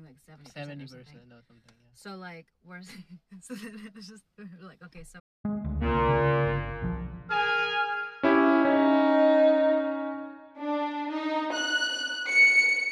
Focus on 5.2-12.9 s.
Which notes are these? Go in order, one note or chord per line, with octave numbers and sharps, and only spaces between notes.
G#3
D2
C2 A#2 A#3
C#3
G1
B1 F3
G#4 A#4 G#5 F6
C#4 E4 G4
C#4 D#4
D4
D#4
F#6
C#7